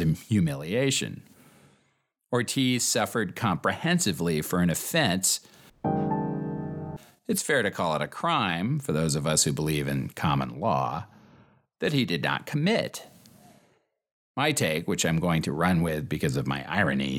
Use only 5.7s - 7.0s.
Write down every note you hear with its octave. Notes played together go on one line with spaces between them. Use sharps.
F#1 F#2 D#3 G#3 G5
A5